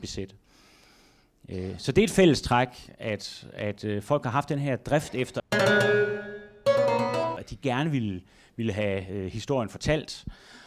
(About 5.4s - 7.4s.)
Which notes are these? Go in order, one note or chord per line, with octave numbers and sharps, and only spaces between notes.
G#3
G3
G#3
G#3
C#4
B3
A#3
B3
E4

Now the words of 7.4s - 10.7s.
at de gerne ville, ville have øh, historien fortalt.